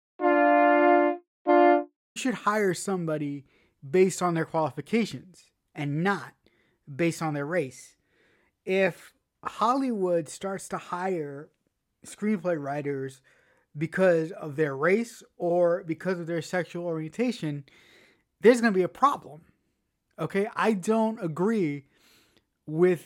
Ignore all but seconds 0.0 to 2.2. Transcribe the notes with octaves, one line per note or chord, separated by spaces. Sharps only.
D4 F4
D4 F4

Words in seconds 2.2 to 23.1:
should hire somebody based on their qualifications and not based on their race. If Hollywood starts to hire screenplay writers because of their race or because of their sexual orientation, there's going to be a problem. Okay, I don't agree with